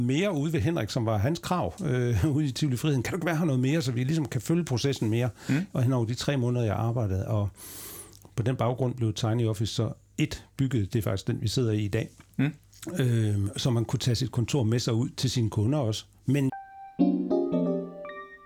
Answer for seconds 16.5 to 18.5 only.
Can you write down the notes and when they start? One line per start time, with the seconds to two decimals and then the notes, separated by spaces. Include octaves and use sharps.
16.52 G5
16.99 F#3 B3 C#4 D4 F4
17.30 C#4 F4 G4 G#4 D#5
17.52 F3 B3 C4 A4 D5 D#5
17.66 G4 D5
18.05 D6 A#6